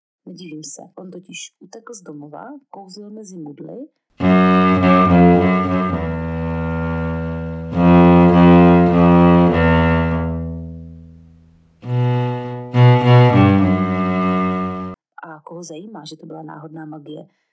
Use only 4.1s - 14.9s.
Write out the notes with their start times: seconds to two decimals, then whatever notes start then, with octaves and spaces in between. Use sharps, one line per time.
4.21 F#2
4.79 F#2
5.09 F2
5.38 F#2
5.68 F#2
5.97 E2
7.74 F2
8.33 F2
8.91 F2
9.51 E2
11.86 B2
12.74 B2
13.04 B2
13.33 G2
13.62 F#2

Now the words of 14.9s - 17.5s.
a koho zajímá, že to byla náhodná magie,